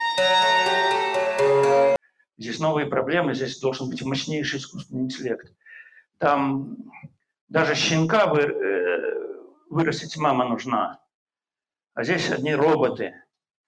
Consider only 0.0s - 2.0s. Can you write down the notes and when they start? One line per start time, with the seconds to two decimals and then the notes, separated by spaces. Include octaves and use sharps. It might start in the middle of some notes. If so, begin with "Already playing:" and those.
Already playing: A#5
0.18 F#3
0.42 A3
0.66 G4
0.91 A3
1.14 F#3
1.39 C#3
1.63 A#3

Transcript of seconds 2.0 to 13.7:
Здесь новые проблемы, здесь должен быть мощнейший искусственный интеллект. Там даже щенка вы, э, вырастить мама нужна, а здесь одни роботы.